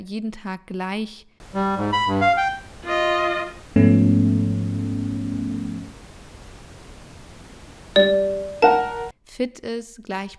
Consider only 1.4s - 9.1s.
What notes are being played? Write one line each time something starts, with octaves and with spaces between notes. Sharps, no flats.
G3
G#2
B5
G2
F5
G5
F4 D#5
G#2 F3 A3 B3 C#4
G3 D5
A#4 F#5 A5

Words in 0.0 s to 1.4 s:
jeden Tag gleich